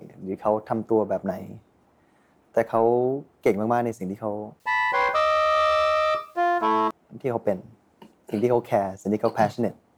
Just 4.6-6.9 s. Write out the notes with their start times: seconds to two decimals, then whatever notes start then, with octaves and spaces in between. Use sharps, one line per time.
4.66 A5 B5
4.93 B4 C#5 G5 C6
5.14 D#5 D6 E6
6.36 F4
6.61 A3 E4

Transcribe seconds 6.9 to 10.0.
ที่เขาเป็น สิ่งที่เขาแคร์สิ่งที่เขา passionate